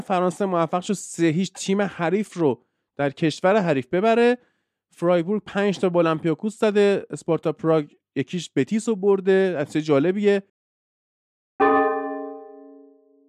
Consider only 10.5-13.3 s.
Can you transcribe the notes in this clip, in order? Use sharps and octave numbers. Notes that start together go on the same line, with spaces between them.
C#4 G#4 A4 D#5 C6